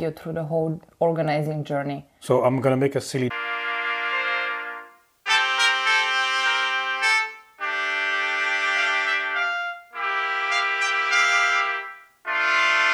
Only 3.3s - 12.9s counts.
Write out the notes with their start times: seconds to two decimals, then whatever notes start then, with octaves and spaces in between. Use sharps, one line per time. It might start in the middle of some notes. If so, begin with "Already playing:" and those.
Already playing: A#3 D4 F4
4.11 C5
5.27 C4 G4 A4
5.56 A#4
5.85 A4
6.44 A#4
7.01 A4
7.59 A3 D4 G4
8.77 F5
9.05 E5
9.34 F5
9.93 A#3 E4 G4
10.51 F5
10.80 G5
11.09 F5
12.25 A3 D4 F4